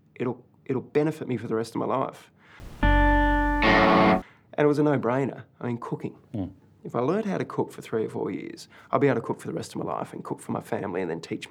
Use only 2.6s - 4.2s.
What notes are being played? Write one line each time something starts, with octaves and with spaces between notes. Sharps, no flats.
F#1 D4
F#2 A2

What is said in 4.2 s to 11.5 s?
And it was a no brainer. I mean, cooking. If I learned how to cook for three or four years, I'll be able to cook for the rest of my life and cook for my family and then teach